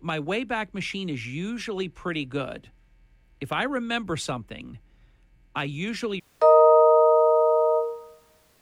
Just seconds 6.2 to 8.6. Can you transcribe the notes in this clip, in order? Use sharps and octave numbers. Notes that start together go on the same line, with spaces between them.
A#4 D#5 A#5 D#6